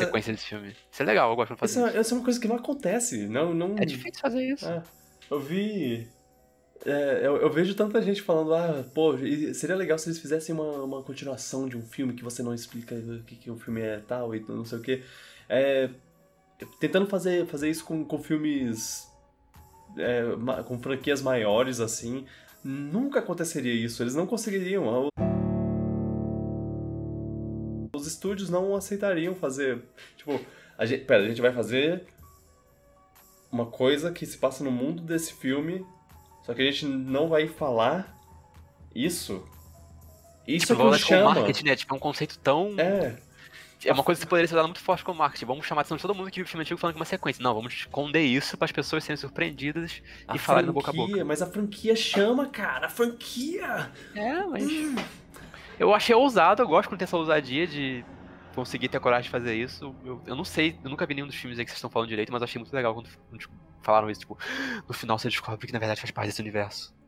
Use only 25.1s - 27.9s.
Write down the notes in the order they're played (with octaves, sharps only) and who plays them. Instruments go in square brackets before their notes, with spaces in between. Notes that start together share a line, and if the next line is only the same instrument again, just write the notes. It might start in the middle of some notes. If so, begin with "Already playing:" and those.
[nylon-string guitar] D2 A2 F#3 E5